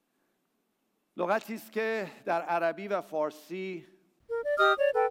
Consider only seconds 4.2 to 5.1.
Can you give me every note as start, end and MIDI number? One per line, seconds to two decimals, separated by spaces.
4.30 4.41 70
4.44 4.57 74
4.57 4.73 67
4.57 4.73 75
4.57 4.73 87
4.57 4.73 89
4.78 4.90 73
4.78 4.90 74
4.94 5.06 69
4.94 5.06 71
4.94 5.06 79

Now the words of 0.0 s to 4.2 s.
لغتی است که در عربی و فارسی